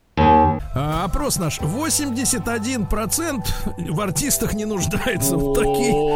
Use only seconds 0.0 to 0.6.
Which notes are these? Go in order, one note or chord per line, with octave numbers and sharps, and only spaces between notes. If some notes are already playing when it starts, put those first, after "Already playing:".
D#2